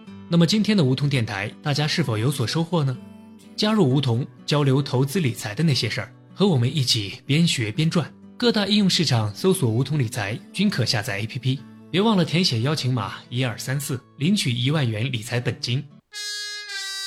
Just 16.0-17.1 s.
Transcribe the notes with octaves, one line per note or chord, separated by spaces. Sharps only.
G#4
G4